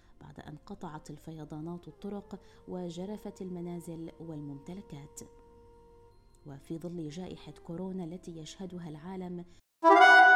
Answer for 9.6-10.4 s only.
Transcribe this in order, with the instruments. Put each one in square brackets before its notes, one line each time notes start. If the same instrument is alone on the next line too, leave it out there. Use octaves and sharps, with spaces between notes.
[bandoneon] E4
G4
F5
F#5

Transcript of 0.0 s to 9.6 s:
بعد أن قطعت الفيضانات الطرق وجرفت المنازل والممتلكات. وفي ظل جائحة كورونا التي يشهدها العالم